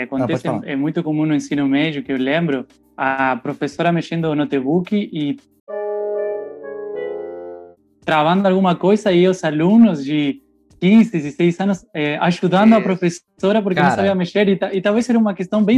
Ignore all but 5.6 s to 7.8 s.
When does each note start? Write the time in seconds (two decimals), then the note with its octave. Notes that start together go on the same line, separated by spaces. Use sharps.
5.68 G#3 D5
5.99 F#2
6.15 D5
6.31 D3
6.62 G#3 C#5
6.93 F2 B4